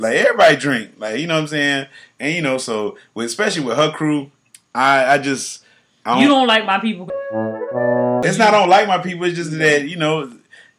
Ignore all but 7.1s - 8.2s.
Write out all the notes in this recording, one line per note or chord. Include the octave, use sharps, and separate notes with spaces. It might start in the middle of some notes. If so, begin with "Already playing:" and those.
Already playing: C#5
A2
A4
B4
C#5
B2 D5
C#5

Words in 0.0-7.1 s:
Like everybody drink. Like you know what I'm saying? And you know, so with, especially with her crew, I I just I you don't like my people.